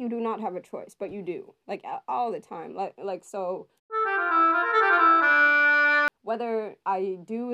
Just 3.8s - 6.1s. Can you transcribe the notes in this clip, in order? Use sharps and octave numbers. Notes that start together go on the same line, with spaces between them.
A4
G4
F4
E4
F4
A#4
A4
G4
F4
E4
D4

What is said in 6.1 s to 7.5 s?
whether I do